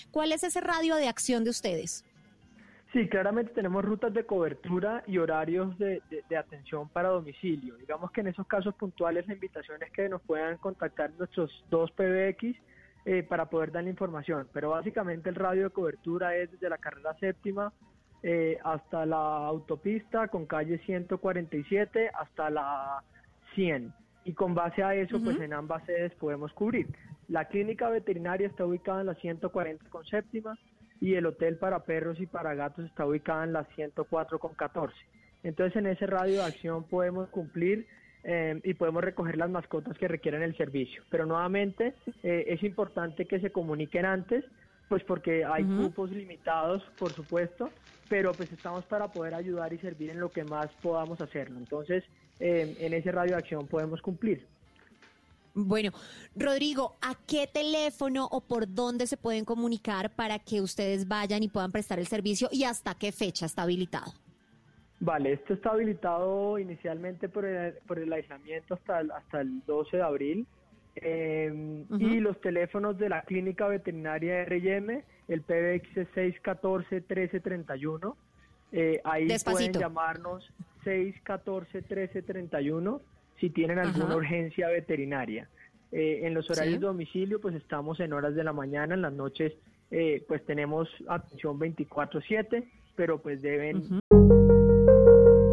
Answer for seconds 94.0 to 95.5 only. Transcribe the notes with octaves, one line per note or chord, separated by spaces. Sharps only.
G#1 G2 D#3 G3 G#4
A#4
A#4
A#4
C5
A#4
A#4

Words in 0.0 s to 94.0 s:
¿Cuál es ese radio de acción de ustedes? Sí, claramente tenemos rutas de cobertura y horarios de, de, atención para domicilio. Digamos que en esos casos puntuales la invitación es que nos puedan contactar nuestros dos PBX eh, para poder dar la información. Pero básicamente el radio de cobertura es desde la carrera séptima eh, hasta la autopista con calle 147 hasta la 100. Y con base a eso, uh -huh. pues en ambas sedes podemos cubrir. La clínica veterinaria está ubicada en la 140 con séptima y el hotel para perros y para gatos está ubicado en la 104 con 14. Entonces en ese radio de acción podemos cumplir eh, y podemos recoger las mascotas que requieren el servicio. Pero nuevamente eh, es importante que se comuniquen antes, pues porque hay uh -huh. cupos limitados, por supuesto, pero pues estamos para poder ayudar y servir en lo que más podamos hacerlo. Entonces eh, en ese radio de acción podemos cumplir. Bueno, Rodrigo, ¿a qué teléfono o por dónde se pueden comunicar para que ustedes vayan y puedan prestar el servicio y hasta qué fecha está habilitado? Vale, esto está habilitado inicialmente por el, por el aislamiento hasta el, hasta el 12 de abril. Eh, uh -huh. Y los teléfonos de la clínica veterinaria RM, el PBX es 614-1331. Eh, ahí Despacito. pueden llamarnos 614-1331 si tienen alguna Ajá. urgencia veterinaria. Eh, en los horarios ¿Sí? de domicilio, pues estamos en horas de la mañana, en las noches, eh, pues tenemos atención 24/7, pero pues deben, uh -huh.